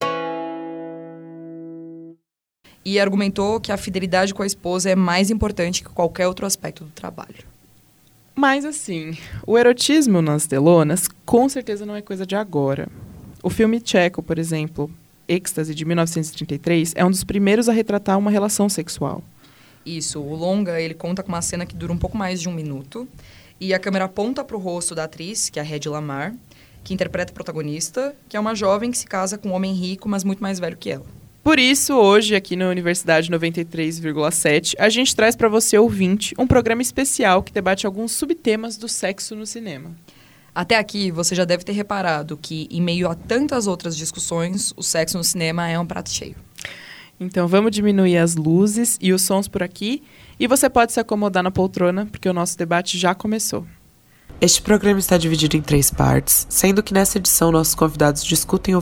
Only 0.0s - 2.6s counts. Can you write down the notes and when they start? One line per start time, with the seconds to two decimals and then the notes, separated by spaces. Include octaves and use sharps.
0.01 E3 C#4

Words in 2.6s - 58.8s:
e argumentou que a fidelidade com a esposa é mais importante que qualquer outro aspecto do trabalho. Mas assim, o erotismo nas telonas com certeza não é coisa de agora. O filme tcheco, por exemplo, Êxtase, de 1933, é um dos primeiros a retratar uma relação sexual. Isso, o longa, ele conta com uma cena que dura um pouco mais de um minuto, e a câmera aponta para o rosto da atriz, que é a Hedy Lamar, que interpreta a protagonista, que é uma jovem que se casa com um homem rico, mas muito mais velho que ela. Por isso, hoje, aqui na Universidade 93,7, a gente traz para você, ouvinte, um programa especial que debate alguns subtemas do sexo no cinema. Até aqui, você já deve ter reparado que, em meio a tantas outras discussões, o sexo no cinema é um prato cheio. Então, vamos diminuir as luzes e os sons por aqui, e você pode se acomodar na poltrona, porque o nosso debate já começou. Este programa está dividido em três partes, sendo que nessa edição nossos convidados discutem o